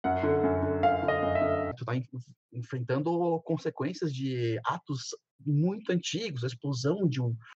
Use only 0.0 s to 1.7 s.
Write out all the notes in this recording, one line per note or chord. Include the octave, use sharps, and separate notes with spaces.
F#2 F#5
D3
F#2
D3
F#2 F5
D3
D#5
F#2
E5
D3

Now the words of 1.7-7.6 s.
Tu tá enfrentando consequências de atos muito antigos, a explosão de um